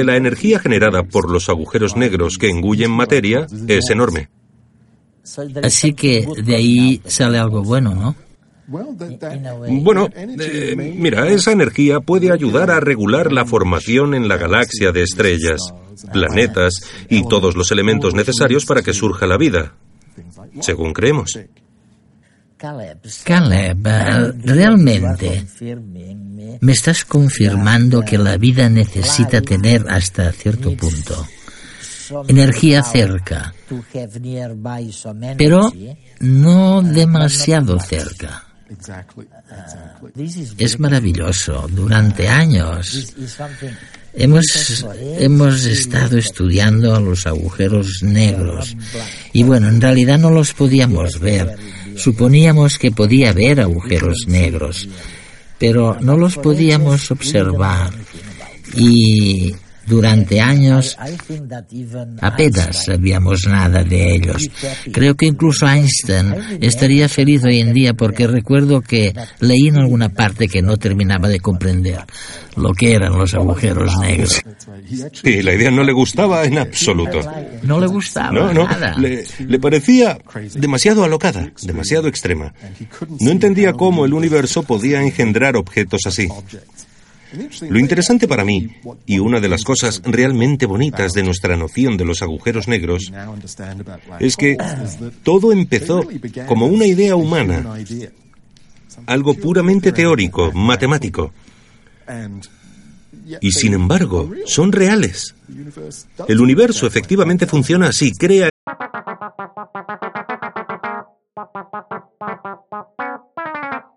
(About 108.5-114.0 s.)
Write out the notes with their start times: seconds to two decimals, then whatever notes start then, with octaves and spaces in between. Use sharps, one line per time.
108.67 C#4 D#4
108.80 B3 C#4
108.94 G#3 A#3
109.07 G3 A3
109.21 G#3
109.39 G3
109.57 G#3
109.75 G3
109.89 G#3
110.02 G3 A3
110.15 G#3 A#3
110.29 A3 B3
110.42 G#3 A#3
110.56 G3 A3
110.69 G3 A3
110.83 G#3 A#3
111.37 G#3
111.55 G3
111.73 G#3
111.91 G3 A3
112.21 G#3
112.27 G3 A3
112.45 G3
112.72 G#3
112.99 B3 C#4
113.37 E4
113.45 D#4
113.54 D4
113.63 C#4
113.72 A#3 C4